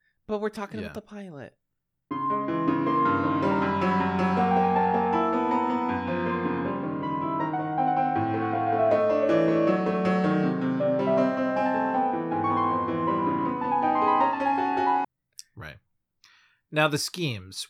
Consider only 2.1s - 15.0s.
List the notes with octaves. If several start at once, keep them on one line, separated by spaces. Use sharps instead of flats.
C#3 C6
G#3
E3
C#3
A#3 C6
G2
D#3
G3
A#5
F#2 B5
F#3
B5
F#2 A#5
F#3
A#3 F#5
G5
A#3
G#5
A#3 A5
A#3
E4 A5
B3
B3 A#5
B3
F#2
F3
A#3 C6
C#3
G3
D#3
D#3 B5
E4
D#3 A#5
F#5
D#3
C4 G5
F#5
C4 G5
A2
A3
F#5
A3 F5
F5
A3
E5
A3 D#5
D4
C#5
E3 D5
A3
F#3
A3
F#3
D#3
C3
C3
C3 D5
G3
E5
C4 D#5
C4
C4 G#5
A5
A3 G#5
B3 G5
E3
G#2 G#5
C#6
B3
C6
F2
E3
G3 B5
C#3
B3
B3 A5
G#5
D#4 G5
C6
G#4
B5
C#4 A#5
A5
C#4
G#5
F#4 A5
F#4
B5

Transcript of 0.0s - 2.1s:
But we're talking Yeah. about the pilot.